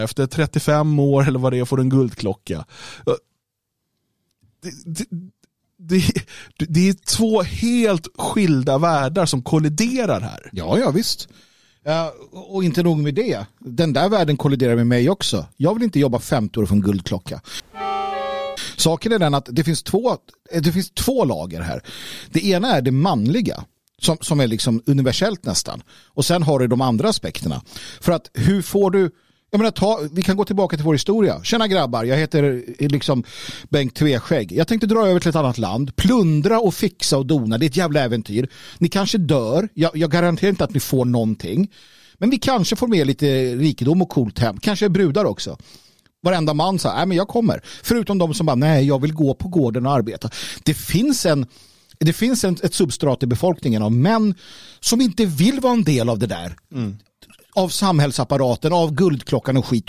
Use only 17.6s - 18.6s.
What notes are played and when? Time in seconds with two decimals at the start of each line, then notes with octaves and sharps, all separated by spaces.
17.75 G#3 G4 A4
18.11 C#5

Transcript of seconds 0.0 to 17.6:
Efter 35 år eller vad det är får du en guldklocka. Det, det, det, det är två helt skilda världar som kolliderar här. Ja, ja visst. Ja, och inte nog med det. Den där världen kolliderar med mig också. Jag vill inte jobba 50 år från guldklocka.